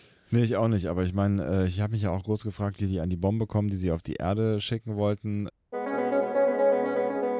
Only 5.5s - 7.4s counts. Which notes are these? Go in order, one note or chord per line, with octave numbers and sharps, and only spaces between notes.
G#3 B3
C#4
B2 B3
G#3 C#4
B3
G#3 C#4
B3
G#3
C#4
B2 B3
C#4
G#3 B3
G#3 C#4
B3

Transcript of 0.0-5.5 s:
Nee, ich auch nicht, aber ich meine, äh, ich habe mich ja auch groß gefragt, wie die an die Bombe kommen, die sie auf die Erde schicken wollten.